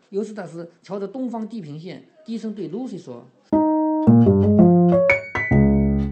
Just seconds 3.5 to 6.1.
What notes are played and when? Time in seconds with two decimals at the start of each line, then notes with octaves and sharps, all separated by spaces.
3.52 D#4
4.07 A#2
4.26 G2
4.43 G#3
4.59 F3
4.92 C#5
5.10 C#7
5.35 B6
5.51 C#2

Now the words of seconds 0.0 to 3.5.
尤斯塔斯朝着东方地平线，低声对露西说